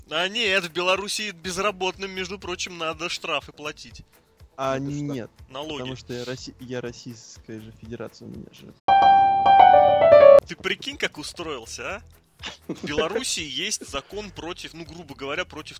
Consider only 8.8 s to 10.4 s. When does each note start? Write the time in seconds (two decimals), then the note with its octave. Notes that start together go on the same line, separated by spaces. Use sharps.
8.88 G5
9.02 G5
9.46 G5
9.59 F#5
9.73 D5
9.88 D5
10.01 E5
10.12 D5
10.20 C#5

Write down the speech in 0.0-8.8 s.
А нет, в Беларуси безработным, между прочим, надо штрафы платить. А Это что? нет, Налоги. потому что я, Росси- я Российская же Федерация у меня же.